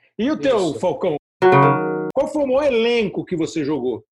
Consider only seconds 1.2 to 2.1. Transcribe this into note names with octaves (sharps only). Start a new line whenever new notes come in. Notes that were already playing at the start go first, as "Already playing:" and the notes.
F#3
C#3
D#3